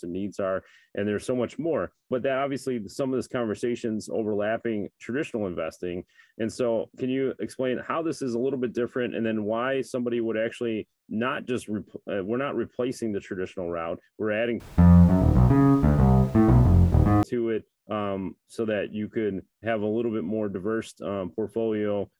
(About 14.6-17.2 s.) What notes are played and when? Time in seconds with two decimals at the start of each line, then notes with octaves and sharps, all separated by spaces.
14.78 F2
15.09 F#2
15.21 D#1
15.35 B1
15.50 C#3
15.83 D2
15.99 C2
16.35 A2
16.48 B1
16.65 F1
16.92 D#1
17.06 G#2